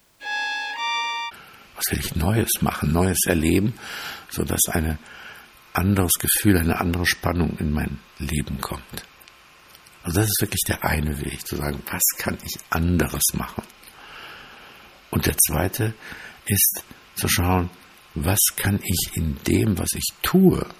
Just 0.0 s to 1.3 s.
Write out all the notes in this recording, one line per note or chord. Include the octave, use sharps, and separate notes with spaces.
G#5 A5
A#5 D6